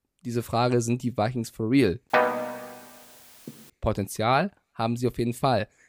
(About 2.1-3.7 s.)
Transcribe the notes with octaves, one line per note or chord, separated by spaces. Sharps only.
B2 G3 A#3 B3 D#4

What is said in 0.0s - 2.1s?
diese Frage, sind die Vikings for real?